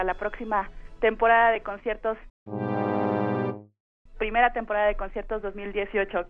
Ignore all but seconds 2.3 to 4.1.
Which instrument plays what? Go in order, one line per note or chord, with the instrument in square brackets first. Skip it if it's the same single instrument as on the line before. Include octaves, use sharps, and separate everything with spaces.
[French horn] G#2 [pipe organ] B2 G3 G4